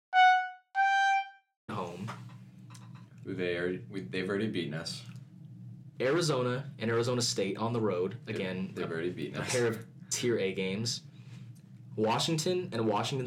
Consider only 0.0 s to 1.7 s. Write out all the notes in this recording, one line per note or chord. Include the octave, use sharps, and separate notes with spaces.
F#5
G5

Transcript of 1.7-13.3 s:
home. They are, we, they've already beaten us. Arizona and Arizona State on the road again. they've already beaten a us. A pair of Tier A games. Washington and Washington